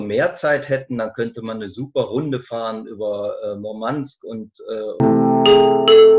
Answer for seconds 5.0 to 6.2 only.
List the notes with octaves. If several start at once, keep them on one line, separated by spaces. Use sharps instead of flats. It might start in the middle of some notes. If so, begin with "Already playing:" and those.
Already playing: C3 E3 A3 C4
G#4
A4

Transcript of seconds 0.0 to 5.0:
mehr Zeit hätten, dann könnte man eine super Runde fahren über äh, Murmansk und äh,